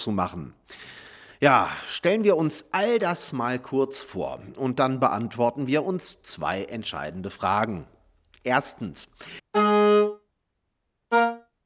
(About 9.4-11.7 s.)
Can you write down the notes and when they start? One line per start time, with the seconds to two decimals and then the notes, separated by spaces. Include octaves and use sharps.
9.54 G#3 G#4
11.12 A#3 A#4